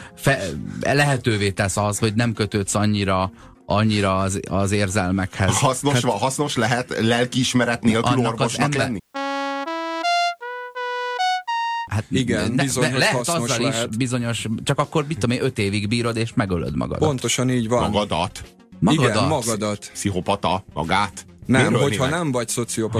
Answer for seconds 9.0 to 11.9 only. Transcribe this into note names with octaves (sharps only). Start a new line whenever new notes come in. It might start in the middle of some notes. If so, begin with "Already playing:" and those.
C#4
E4
F5
B4
B4
F#5
A#5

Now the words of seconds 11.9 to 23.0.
Hát igen, ne, bizonyos ne, lehet azzal lehet. is bizonyos, csak akkor mit tudom én, öt évig bírod és megölöd magadat. Pontosan így van. Magadat. Magadat. Igen, magadat. Pszichopata, magát. Nem, Miről hogyha nem vagy szociopata.